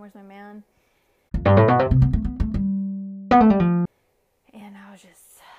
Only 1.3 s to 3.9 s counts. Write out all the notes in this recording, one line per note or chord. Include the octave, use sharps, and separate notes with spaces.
F2
G2
A2
B2
C3
C3
B3
A3
B3
A3
G3
B3
A3
G3
F3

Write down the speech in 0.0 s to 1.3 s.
Where's my man?